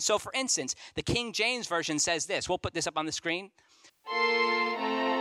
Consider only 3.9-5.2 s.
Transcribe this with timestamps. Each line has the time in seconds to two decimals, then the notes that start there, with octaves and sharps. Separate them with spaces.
4.10 A#3 F4 A4 C6
4.77 A3 C4 F4 A4 A#5